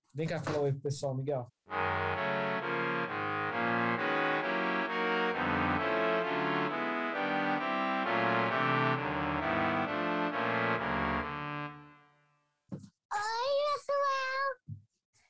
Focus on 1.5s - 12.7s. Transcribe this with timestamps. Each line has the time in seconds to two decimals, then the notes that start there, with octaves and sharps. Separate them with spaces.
1.68 F#2 D#3 G#3
2.13 C#3 F#3 A3 C#4
2.59 C#3 F3 A#3 C#4
3.04 G#2 D#3 G#3
3.50 A#2 F3 A#3 C#4
3.94 D#3 G#3 C#4 F#4 B4
4.40 F#3 A#3 C#4 E4 G4
4.85 F#3 A#3 D#4 F#4 A#4
5.31 F2 D3 G3 B3 D#4
5.76 F3 A3 C#4 E4 A4
6.21 D3 F#3 A3 C#4 F4
6.67 G#3 B3 E4
7.12 D#3 G3 B3 D4 G4
7.58 G3 C4 E4 G4
8.03 A#2 F#3 A3 C#4 F4
8.48 C3 E3 A3 D4 G4
8.94 D#2 D3 F#3
9.39 G#2 D#3 G3 B3 E4
9.84 F3 A3 D4
10.30 A#2 F3 A3 C#4
10.75 D2 C#3 F#3 A#3
11.20 D3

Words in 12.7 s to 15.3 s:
Oi, pessoal!